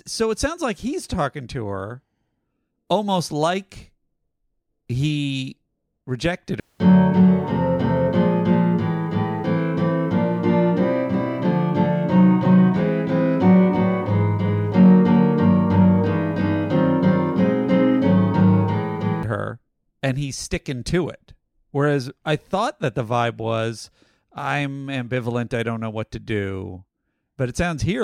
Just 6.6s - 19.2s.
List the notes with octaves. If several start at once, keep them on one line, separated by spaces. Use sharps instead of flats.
F#2 D3 F#3 A3
F#2 D3 F#3 A3
E2 C3 F3 A3 C4
E2 C3 F3 A3 C4
A#2 F3 G#3
A#2 F3 G#3
A2 E3 G#3
A2 E3 G#3
E3 A3 C4
E3 A3 C4
A#2 F3 A#3 D4 F4
A#2 F3 A#3 D4 F4
B2 G3 C4 E4
B2 G3 C4 E4
D3 F3 A3 D4
D3 F3 A3 D4
C3 D#3 F#3 B3 D#4
C3 D#3 F#3 B3 D#4
E3 G#3 C4 E4
E3 G#3 C4 E4
A2 F#3 B3 D4 F#4
A2 F#3 B3 D4 F#4
G#2 E3 G#3
G#2 E3 G#3
D3 F#3 A#3 D#4
D3 F#3 A#3 D#4
G2 D#3 F#3 A#3
G2 D#3 F#3 A#3
G2 E3 G#3 B3 D#4
G2 E3 G#3 B3 D#4
F#2 D#3 G3 C4 F4
F#2 D#3 G3 C4 F4
B2 G#3 C4 D#4
B2 G#3 C4 D#4
G#2 D#3 F#3 A3 C#4
G#2 D#3 F#3 A3 C#4
A2 E3 G#3
A2 E3 G#3